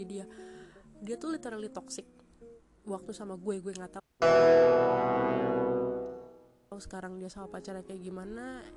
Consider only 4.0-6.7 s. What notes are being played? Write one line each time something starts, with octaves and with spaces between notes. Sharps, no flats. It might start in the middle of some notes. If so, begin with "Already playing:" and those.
C2 B2 E3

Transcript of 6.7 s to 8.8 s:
tahu sekarang dia sama pacarnya kayak gimana.